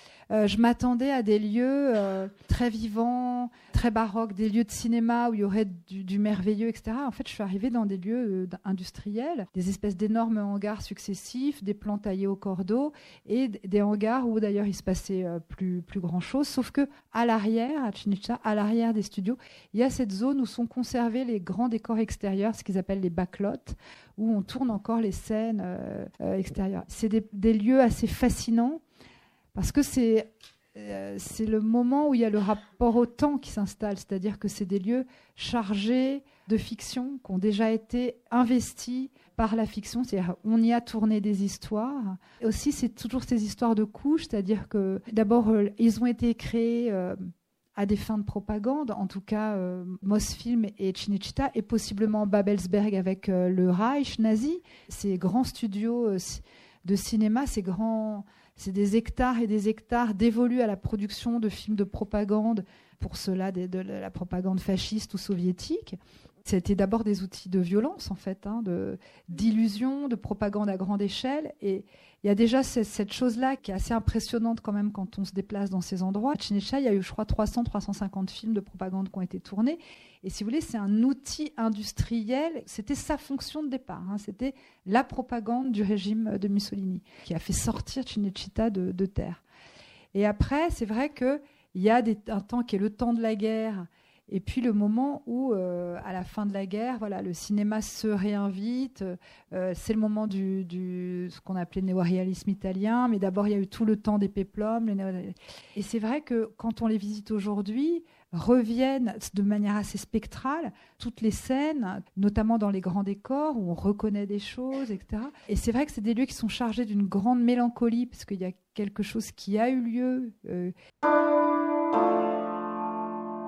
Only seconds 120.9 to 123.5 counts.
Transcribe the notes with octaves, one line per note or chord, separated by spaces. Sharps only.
D4 E4 D#5
F3 A3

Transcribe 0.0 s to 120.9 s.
Euh, je m'attendais à des lieux euh, très vivants, très baroques, des lieux de cinéma où il y aurait du, merveilleux, etc. En fait, je suis arrivée dans des lieux euh, industriels, des espèces d'énormes hangars successifs, des plans taillés au cordeau et des hangars où d'ailleurs il se passait plus, plus grand chose. Sauf que à l'arrière, à Cinecittà, à l'arrière des studios, il y a cette zone où sont conservés les grands décors extérieurs, ce qu'ils appellent les backlots, où on tourne encore les scènes extérieures. C'est des lieux assez fascinants parce que euh, c'est le moment où il y a le rapport au temps qui s'installe, c'est-à-dire que c'est des lieux chargés de fiction, qui ont déjà été investis par la fiction, c'est-à-dire on y a tourné des histoires. Aussi, c'est toujours ces histoires de couches, c'est-à-dire que d'abord, euh, ils ont été créés euh, à des fins de propagande, en tout cas Mosfilm et Cinecittà, et possiblement Babelsberg avec le Reich nazi, ces grands studios de cinéma, ces grands c'est des hectares et des hectares dévolus à la production de films de propagande, pour cela de, la propagande fasciste ou soviétique. C'était d'abord des outils de violence, en fait, hein, d'illusion, de, propagande à grande échelle. Et il y a déjà cette, chose-là qui est assez impressionnante quand même quand on se déplace dans ces endroits. À Chinecha, il y a eu, je crois, 300-350 films de propagande qui ont été tournés. Et si vous voulez, c'est un outil industriel. C'était sa fonction de départ. Hein. C'était la propagande du régime de Mussolini qui a fait sortir Cinecittà de, de terre. Et après, c'est vrai qu'il y a un temps qui est le temps de la guerre et puis le moment où, euh, à la fin de la guerre, voilà, le cinéma se réinvite. Euh, c'est le moment du, ce qu'on appelait néo-réalisme italien. Mais d'abord, il y a eu tout le temps des péplums. Et c'est vrai que quand on les visite aujourd'hui, reviennent de manière assez spectrale toutes les scènes, notamment dans les grands décors où on reconnaît des choses, etc. Et c'est vrai que c'est des lieux qui sont chargés d'une grande mélancolie parce qu'il y a quelque chose qui a eu lieu, euh,